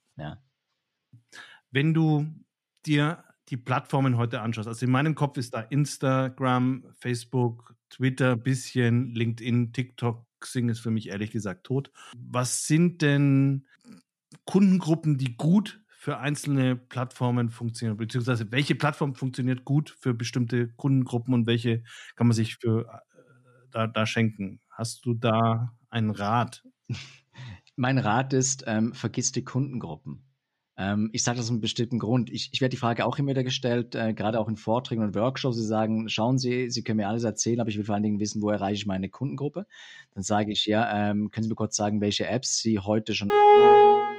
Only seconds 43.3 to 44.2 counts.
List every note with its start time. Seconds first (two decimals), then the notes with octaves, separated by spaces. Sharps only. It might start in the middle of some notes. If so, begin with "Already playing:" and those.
Already playing: G#4
43.54 B2 A#3